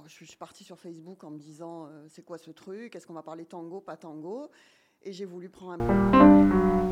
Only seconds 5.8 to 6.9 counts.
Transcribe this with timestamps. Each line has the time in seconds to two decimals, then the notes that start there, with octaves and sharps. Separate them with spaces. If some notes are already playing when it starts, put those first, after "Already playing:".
Already playing: A#2
5.89 G3
6.13 C4
6.20 G2 D4
6.51 F#3